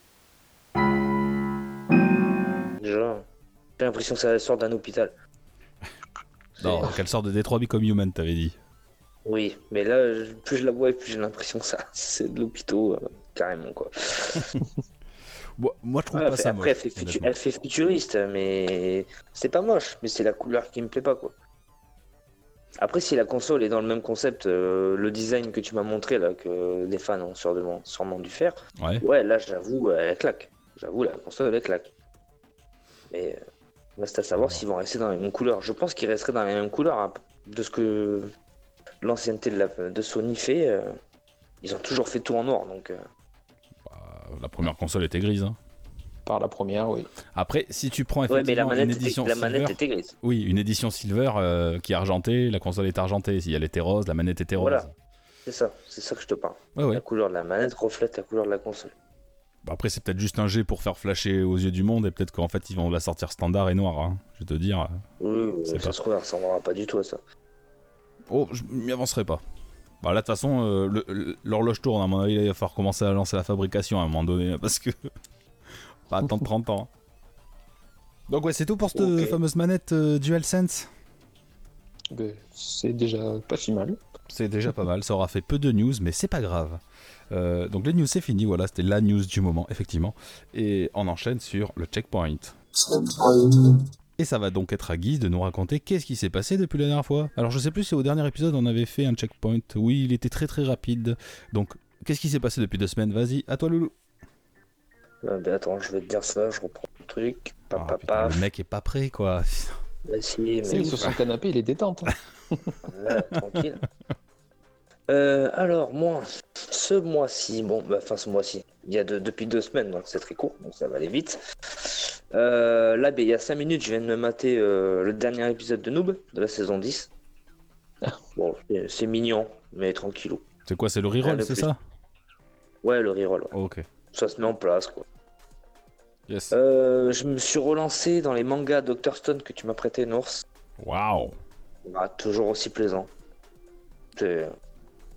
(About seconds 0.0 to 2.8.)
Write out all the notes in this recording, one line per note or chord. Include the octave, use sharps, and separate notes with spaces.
C#2 B5 B6
G1 A2 F#3 C4 D#7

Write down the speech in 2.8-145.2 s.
Déjà, j'ai l'impression que ça sort d'un hôpital. Non, qu'elle sort de Detroit Become Human, t'avais dit. Oui, mais là, plus je la vois, plus j'ai l'impression que ça, c'est de l'hôpital, euh, carrément, quoi. Moi, moi, je trouve Ouais, pas ça après, elle fait, elle futuriste, mais c'est pas moche, mais c'est la couleur qui me plaît pas, quoi. Après, si la console est dans le même concept, euh, le design que tu m'as montré, là, que les fans ont sûrement, sûrement dû faire, Ouais. ouais, là, j'avoue, euh, elle claque. J'avoue, la console, elle claque. Mais euh, reste à savoir s'ils vont rester dans les mêmes couleurs. Je pense qu'ils resteraient dans les mêmes couleurs, hein, de ce que l'ancienneté de, la- de Sony fait. euh, ils ont toujours fait tout en noir, donc... la première console était grise. Hein. par la première, oui. Après, si tu prends Ouais, mais effectivement la manette, une était, édition la manette silver, était grise. oui, une édition silver euh, qui est argentée, la console est argentée. Si elle était rose, la manette était rose. Voilà. C'est ça, c'est ça que je te parle. Ouais, ouais. La couleur de la manette reflète la couleur de la console. Bah, Après, c'est peut-être juste un G pour faire flasher aux yeux du monde et peut-être qu'en fait ils vont la sortir standard et noir. hein. Je vais te dire. Oui, ça pas- se trouve, ça ressemblera pas du tout à ça. Oh, je m'y avancerai pas. Bah là, de toute façon, euh, l'horloge tourne. À mon avis, là, il va falloir commencer à lancer la fabrication à un moment donné parce que. pas attendre 30 ans. Donc, ouais, c'est tout pour cette fameuse manette euh, DualSense. C'est déjà pas si mal. C'est déjà pas mal. Ça aura fait peu de news, mais c'est pas grave. Euh, donc, les news, c'est fini. Voilà, c'était la news du moment, effectivement. Et on enchaîne sur le checkpoint. Et ça va donc être à Guise de nous raconter qu'est-ce qui s'est passé depuis la dernière fois. Alors je sais plus si au dernier épisode on avait fait un checkpoint. Oui, il était très très rapide. Donc qu'est-ce qui s'est passé depuis deux semaines? Vas-y, à toi Loulou. Euh, ben attends, je vais te dire ça, je reprends le truc. Ah, putain, le mec est pas prêt quoi. Bah si, mais C'est sur son canapé, il est détente. hein. Tranquille. Euh, alors, moi, ce mois-ci, bon, bah, enfin ce mois-ci, il y a de- depuis deux semaines, donc c'est très court, donc ça va aller vite. Euh, là, ben, il y a cinq minutes, je viens de me mater euh, le dernier épisode de Noob de la saison 10. Bon, c'est- mignon, mais tranquillou. C'est quoi, c'est le reroll, c'est ça? Ouais, le reroll, ouais. Ok. ça se met en place, quoi. Yes. Je me suis relancé dans les mangas Dr. Stone que tu m'as prêté, Nours. Waouh. Bah, toujours aussi plaisant. C'est-